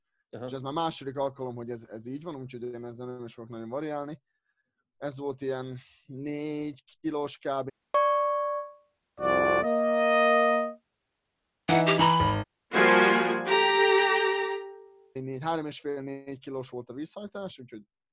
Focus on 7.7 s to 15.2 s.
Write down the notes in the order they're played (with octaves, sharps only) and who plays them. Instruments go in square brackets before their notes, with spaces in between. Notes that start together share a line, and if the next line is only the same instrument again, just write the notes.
[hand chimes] D5 C#6
[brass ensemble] C2 F2 F3 F#4 D5
A#3 D#5
[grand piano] E3 D#4 E4 [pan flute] F#5
[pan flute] G4
[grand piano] E3 A#5 [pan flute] B5
[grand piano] G#1
[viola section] F3 G3 A#3 F4 F#4 G#5
G4 A4 A#5